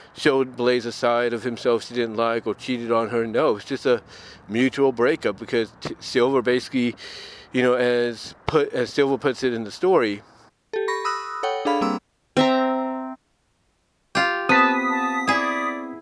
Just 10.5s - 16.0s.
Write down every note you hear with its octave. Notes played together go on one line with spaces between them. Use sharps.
G4 A4
B5 C#6 A#6
B5 D#6 E6 F#6
A4 C#5 F#5 G5
D4 G#4 A4 F5 B5
G3 A#3 C4 D6 E6
C4 E5 A#5
F4 G4
B3 C4 A5 D#6 B6
A5
E4 G#4 D5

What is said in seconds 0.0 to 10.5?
showed Blaze a side of himself she didn't like or cheated on her. No, it's just a mutual breakup because t- Silver basically, you know, as put as Silver puts it in the story,